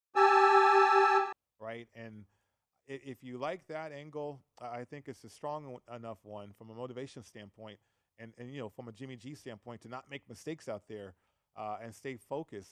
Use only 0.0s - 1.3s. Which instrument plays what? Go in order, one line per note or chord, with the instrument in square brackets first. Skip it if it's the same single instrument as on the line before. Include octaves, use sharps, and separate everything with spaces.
[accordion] G4 G#5 A5 E6